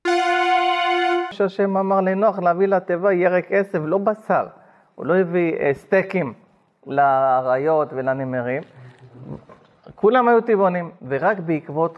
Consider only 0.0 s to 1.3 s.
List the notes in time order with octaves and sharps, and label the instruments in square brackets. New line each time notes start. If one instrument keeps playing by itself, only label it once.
[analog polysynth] F4 F#5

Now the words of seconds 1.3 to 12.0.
שהשם אמר לנוח, להביא לתיבה ירק עשב, לא בשר. הוא לא הביא אה, סטייקים לאריות ולנמרים. כולם היו טבעונים, ורק בעקבות